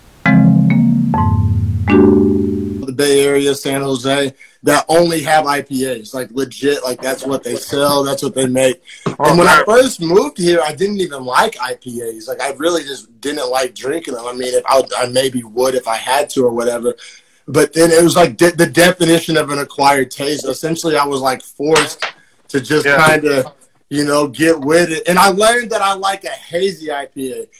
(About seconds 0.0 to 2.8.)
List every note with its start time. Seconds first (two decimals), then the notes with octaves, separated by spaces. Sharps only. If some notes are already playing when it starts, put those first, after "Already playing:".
0.26 C#3 E3 F3 G#3 C4
0.70 A#3
1.14 F2 G#2
1.88 G#3 A#3 D4 F#4 G4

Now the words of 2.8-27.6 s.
the Bay Area, San Jose, that only have IPAs. Like legit, like that's what they sell. That's what they make. And when I first moved here, I didn't even like IPAs. Like I really just didn't like drinking them. I mean, if I, I maybe would if I had to or whatever. But then it was like de- the definition of an acquired taste. Essentially, I was like forced to just Yeah. kind of, you know, get with it. And I learned that I like a hazy IPA.